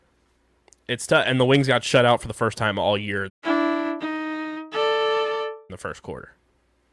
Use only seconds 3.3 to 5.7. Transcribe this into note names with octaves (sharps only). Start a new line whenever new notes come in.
D4 E4
D#4
A4 D5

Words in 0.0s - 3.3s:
It's tough, and the Wings got shut out for the first time all year in